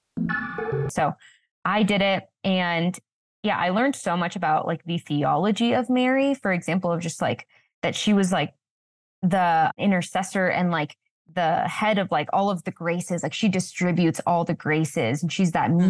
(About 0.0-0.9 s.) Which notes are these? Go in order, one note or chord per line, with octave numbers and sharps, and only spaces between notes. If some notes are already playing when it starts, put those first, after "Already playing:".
F3 A3 B3
G#5 C#6 E6 F#6 A6
D6
A4 A#4 F#5 G#5
C#3 G4 A4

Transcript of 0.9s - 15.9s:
So I did it. And yeah, I learned so much about like the theology of Mary, for example, of just like that she was like the intercessor and like the head of like all of the graces. Like she distributes all the graces and she's that mm.